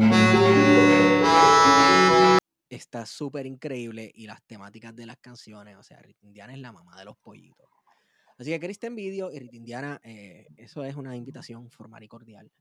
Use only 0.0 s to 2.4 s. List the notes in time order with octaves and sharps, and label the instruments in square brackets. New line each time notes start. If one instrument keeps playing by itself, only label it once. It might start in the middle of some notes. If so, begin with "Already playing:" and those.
Already playing: [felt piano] A2
[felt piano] A2 [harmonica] F#3
[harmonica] F#3 [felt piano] G4
[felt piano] D4
B4
B4
[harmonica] E3 [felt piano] A4
[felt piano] A4
C#4
F#3
[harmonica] E3 [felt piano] F#3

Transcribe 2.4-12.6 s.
está súper increíble. Y las temáticas de las canciones, o sea, Rita Indiana es la mamá de los pollitos. Así que Kristen Video y Rita Indiana, eh, eso es una invitación formal y cordial